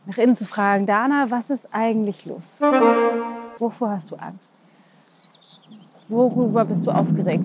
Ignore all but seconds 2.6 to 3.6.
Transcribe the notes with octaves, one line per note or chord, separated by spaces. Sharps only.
D4
C4
A#3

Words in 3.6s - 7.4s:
Wovor hast du Angst? Worüber bist du aufgeregt?